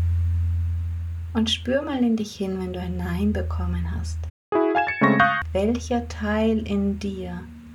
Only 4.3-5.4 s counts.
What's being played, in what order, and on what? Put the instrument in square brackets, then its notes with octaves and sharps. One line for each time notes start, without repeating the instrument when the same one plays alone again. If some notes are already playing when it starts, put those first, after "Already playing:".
[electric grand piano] E4 F#4 G#4
F5 G#5 G#6 E7
A6 C#7
C#3 G#3 A3 C4 C#6 A#6
F5 C#6 D#6 F#6 G6 A#6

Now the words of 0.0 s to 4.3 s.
Und spür mal in dich hin, wenn du ein Nein bekommen hast.